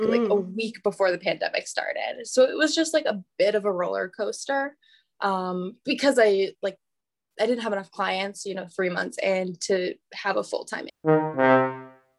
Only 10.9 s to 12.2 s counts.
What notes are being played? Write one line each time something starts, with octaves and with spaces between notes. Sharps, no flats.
D#3
C3